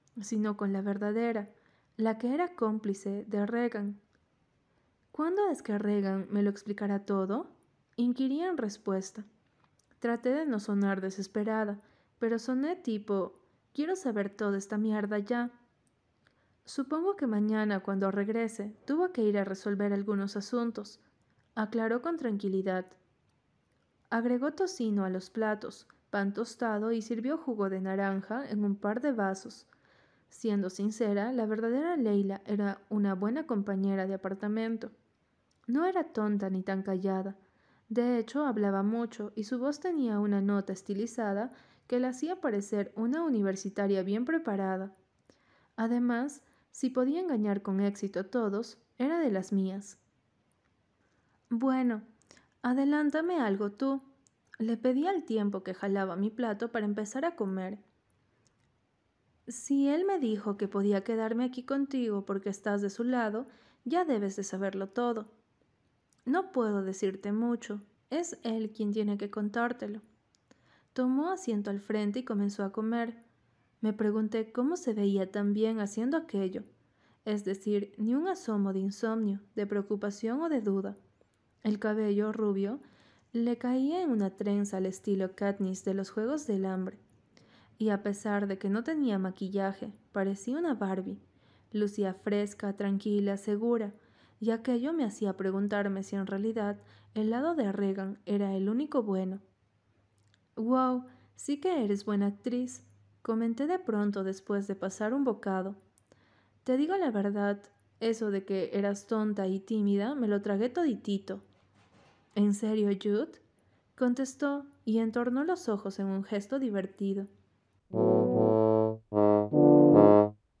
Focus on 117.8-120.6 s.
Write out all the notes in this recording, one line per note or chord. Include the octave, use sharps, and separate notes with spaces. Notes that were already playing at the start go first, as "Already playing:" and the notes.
A2 F#3 B3 F#4
A2
G#2
D3 F3 B3 D4 F4
G#2